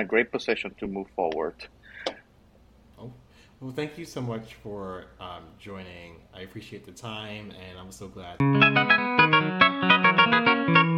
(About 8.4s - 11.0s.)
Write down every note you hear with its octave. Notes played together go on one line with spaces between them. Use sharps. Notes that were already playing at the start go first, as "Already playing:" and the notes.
Already playing: C#3
G#3
E5 G#5
B3 D#5 F#5
E5 G#5
B3
D#3 G#4 B4
A#4 C#5
F#3
C#4 C#5 E5
F#3
B4 D#5
E3 A#4 C#5
A#4 C#5
A#3
G#4 B4
C#4 F#4 A#4
E3
A#4 C#5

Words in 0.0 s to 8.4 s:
great position to move forward. Oh, well, thank you so much for um, joining. I appreciate the time, and I'm so glad